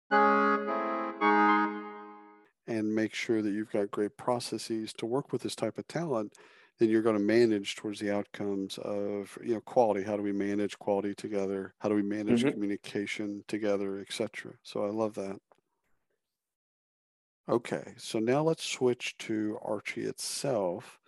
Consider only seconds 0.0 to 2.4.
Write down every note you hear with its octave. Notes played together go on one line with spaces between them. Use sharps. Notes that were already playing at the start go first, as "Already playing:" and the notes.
G#3 C#4 G#4 F#6
A3 C4 E4 G#4
G#3 D#4 G#4 C#6
C6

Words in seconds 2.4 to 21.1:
and make sure that you've got great processes to work with this type of talent, then you're going to manage towards the outcomes of you know quality. How do we manage quality together? How do we manage mm-hmm. communication together, etc. So I love that. Okay, so now let's switch to Archie itself